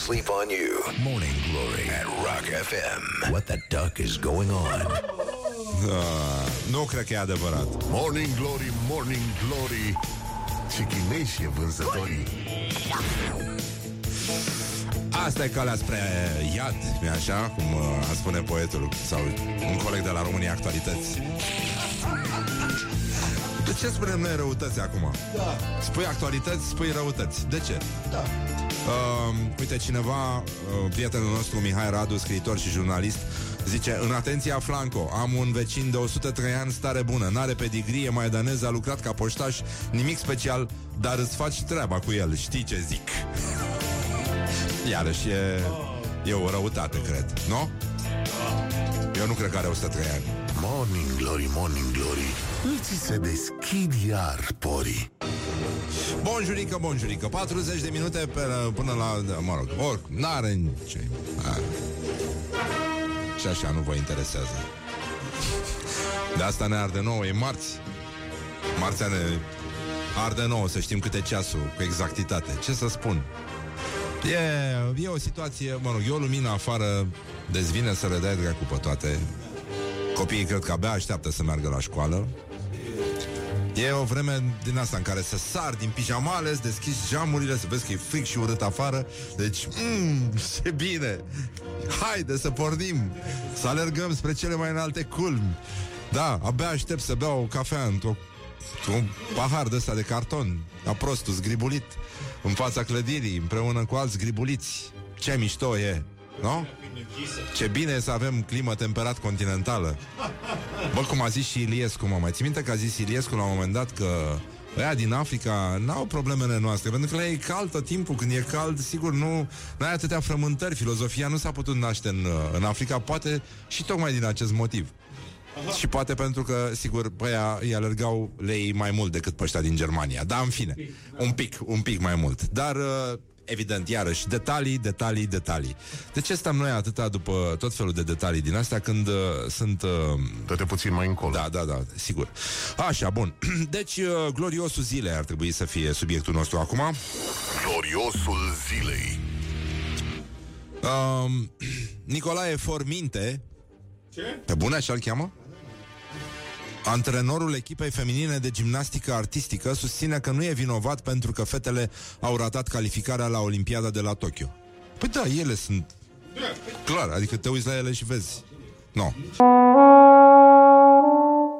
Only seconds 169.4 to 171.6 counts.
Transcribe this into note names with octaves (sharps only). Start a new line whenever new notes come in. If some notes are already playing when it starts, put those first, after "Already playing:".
Already playing: B3
C#4
D4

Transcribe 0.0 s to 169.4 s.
sleep on you. Morning Glory at Rock FM. What the duck is going on? Uh, nu cred că e adevărat. Morning Glory, Morning Glory Ce chinezi e vânzătorii Asta e calea spre iad, nu așa? Cum uh, ar spune poetul Sau un coleg de la România Actualități De ce spunem noi răutăți acum? Da. Spui actualități, spui răutăți De ce? Da. Uh, uite, cineva, uh, prietenul nostru Mihai Radu, scriitor și jurnalist, zice În atenția Flanco, am un vecin de 103 ani, stare bună, n-are pedigrie, maidanez, a lucrat ca poștaș, nimic special, dar îți faci treaba cu el, știi ce zic? Iarăși e, e o răutate, cred, nu? Eu nu cred că are 103 ani. Morning Glory, Morning Glory. Îți se deschid iar porii. Bonjurică, bonjurică 40 de minute pe, până la Mă rog, or, n-are nici Hai. Și așa nu vă interesează. De asta ne arde nouă, e marți. Marțea ne arde nouă Să știm câte ceasul cu exactitate. Ce să spun E, e o situație, mă rog, e o lumină afară Dezvine să le dai dracu pe toate Copiii cred că abia așteaptă să meargă la școală E o vreme din asta în care să sar din pijamale, să deschizi geamurile, să vezi că e fric și urât afară. Deci, mm, ce bine! Haide să pornim! Să alergăm spre cele mai înalte culmi. Da, abia aștept să beau o cafea într-o un pahar de ăsta de carton, a prostul, zgribulit, în fața clădirii, împreună cu alți gribuliți. Ce mișto e, nu? Ce bine e să avem climă temperat continentală. Bă, cum a zis și Iliescu, mă, mai ții minte că a zis Iliescu la un moment dat că Ăia din Africa n-au problemele noastre Pentru că la ei e cald tot timpul Când e cald, sigur, nu ai atâtea frământări Filozofia nu s-a putut naște în, în Africa Poate și tocmai din acest motiv Aha. Și poate pentru că, sigur, pe aia îi alergau lei mai mult decât pe ăștia din Germania. Dar, în fine, un pic, un pic mai mult. Dar, uh, evident, iarăși, detalii, detalii, detalii. De ce stăm noi atâta după tot felul de detalii din astea când uh, sunt... Uh... Dă-te puțin mai încolo. Da, da, da, sigur. Așa, bun. Deci, uh, gloriosul zilei ar trebui să fie subiectul nostru acum. Gloriosul zilei. Uh, Nicolae Forminte Ce? Pe bune așa-l cheamă? Antrenorul echipei feminine de gimnastică artistică susține că nu e vinovat pentru că fetele au ratat calificarea la Olimpiada de la Tokyo. Păi da, ele sunt... Clar, adică te uiți la ele și vezi. Nu. No.